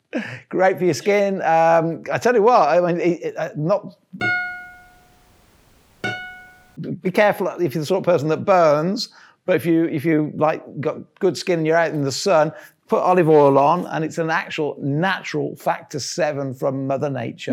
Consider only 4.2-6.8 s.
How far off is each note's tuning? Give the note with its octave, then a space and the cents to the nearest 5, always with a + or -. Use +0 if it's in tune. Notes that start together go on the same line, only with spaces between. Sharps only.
F#5 -40
F#5 -15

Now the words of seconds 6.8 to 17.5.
be careful if you're the sort of person that burns. But if you if you like got good skin and you're out in the sun, put olive oil on, and it's an actual natural factor seven from Mother Nature.